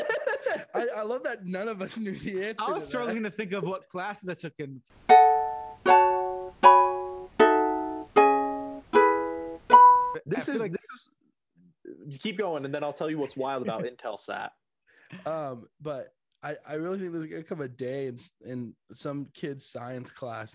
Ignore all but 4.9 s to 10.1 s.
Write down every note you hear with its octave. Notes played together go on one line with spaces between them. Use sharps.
A4 D#5 F#5
F#4 C#5 F#5 A5
F#4 C#5 G#5 B5
D#4 F#4 A4 E5
C#4 G#4 D#5 G#5
E4 G#4 B4
B4 E5 B5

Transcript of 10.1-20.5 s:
This is, like this is keep going and then I'll tell you what's wild about Intelsat. Um, but I, I really think there's gonna come a day in in some kid's science class